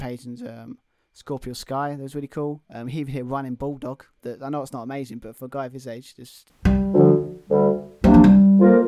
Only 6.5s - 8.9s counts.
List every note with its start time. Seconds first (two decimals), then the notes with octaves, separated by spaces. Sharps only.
6.65 G3
6.92 D2 D3 F3
7.48 D2 D3 G3
8.04 C3 G3 A#3 D4
8.14 F3
8.24 G3
8.59 F2 F3 A#3 F4 A#4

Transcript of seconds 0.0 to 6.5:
Page and um, Scorpio Sky. That was really cool. Um, he even hit running bulldog. That I know it's not amazing, but for a guy of his age, it's,